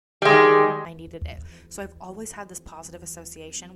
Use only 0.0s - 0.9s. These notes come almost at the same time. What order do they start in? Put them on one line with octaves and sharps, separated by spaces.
G3 G#3 D#3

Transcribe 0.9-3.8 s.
i needed it. So i've always had this positive association